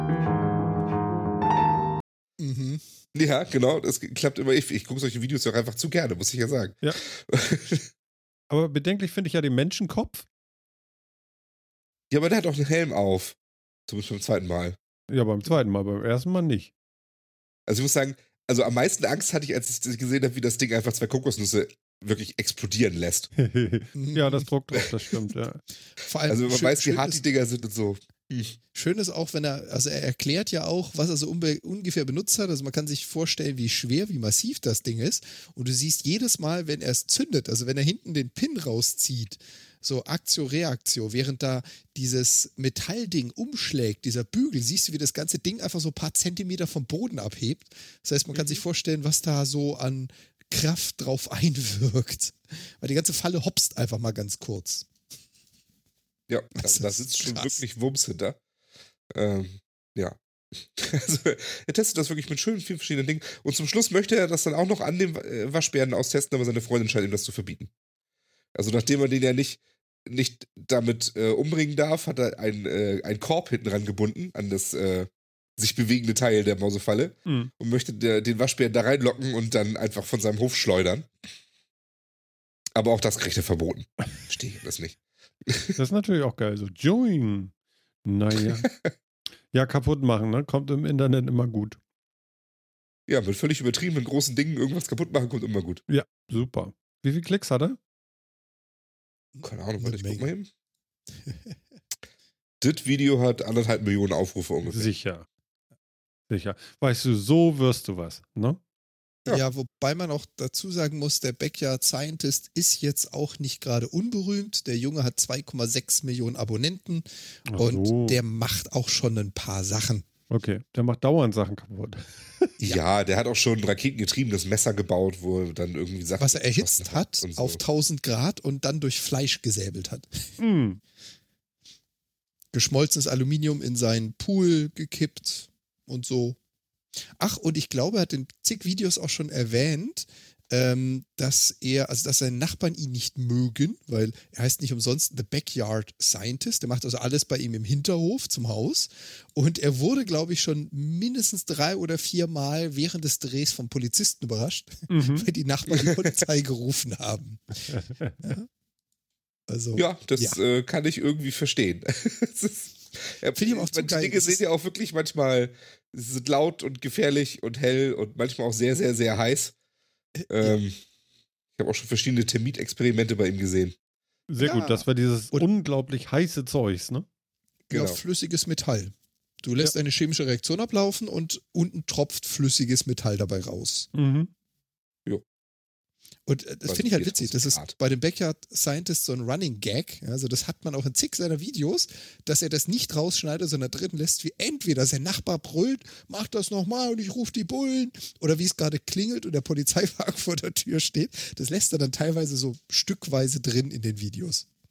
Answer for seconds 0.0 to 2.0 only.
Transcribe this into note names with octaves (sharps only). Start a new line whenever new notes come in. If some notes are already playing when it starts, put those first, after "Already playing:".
Already playing: D#2 G5
E3
G#2
G#2
E3
G#2
G#2
F3
G#2
D#2 A5
A#5
D#2 A5
D#2